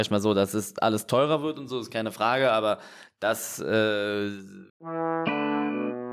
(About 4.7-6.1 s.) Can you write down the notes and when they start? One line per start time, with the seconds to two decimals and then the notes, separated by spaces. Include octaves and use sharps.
4.83 E3
5.27 D3 A3 D4 B4
5.71 B2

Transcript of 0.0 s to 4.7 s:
ich mal so, dass es alles teurer wird und so, ist keine Frage, aber das äh,